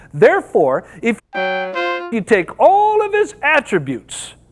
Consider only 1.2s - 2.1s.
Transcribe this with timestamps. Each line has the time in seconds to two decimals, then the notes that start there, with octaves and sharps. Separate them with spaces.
1.34 F#3 G5
1.75 F4 C5